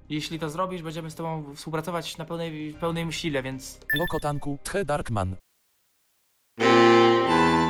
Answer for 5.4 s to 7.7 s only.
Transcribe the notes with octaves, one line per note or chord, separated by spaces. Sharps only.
A#2 C4 G4
E2 A5 B5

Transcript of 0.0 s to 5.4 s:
Jeśli to zrobisz, będziemy z tobą współpracować na pełnej, pełnej sile, więc... Okotanku. The Darkman.